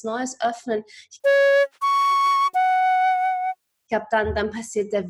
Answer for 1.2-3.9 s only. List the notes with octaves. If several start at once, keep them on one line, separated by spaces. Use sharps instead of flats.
C#5
C#6
F#5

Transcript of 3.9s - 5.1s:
glaube, dann, dann passiert der